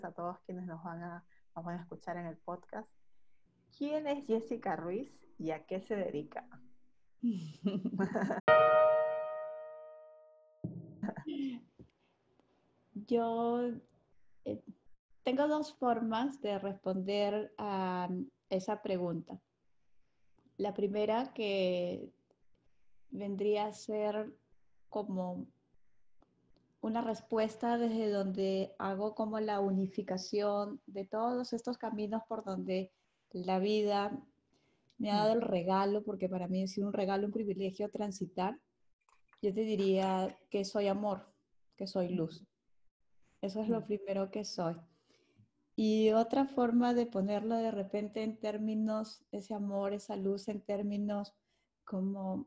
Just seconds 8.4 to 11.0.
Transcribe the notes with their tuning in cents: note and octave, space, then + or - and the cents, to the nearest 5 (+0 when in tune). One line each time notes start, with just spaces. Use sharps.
A#4 +0 D#5 +0 F#5 +0